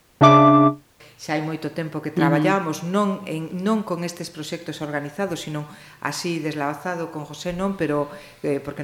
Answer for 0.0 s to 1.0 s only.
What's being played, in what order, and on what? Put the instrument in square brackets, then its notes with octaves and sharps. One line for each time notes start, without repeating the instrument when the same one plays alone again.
[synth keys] C#3 D4 E5 D6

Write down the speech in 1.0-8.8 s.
xa hai moito tempo que traballamos non, en, non con estes proxectos organizados sino así deslavazado con José non pero eh, porque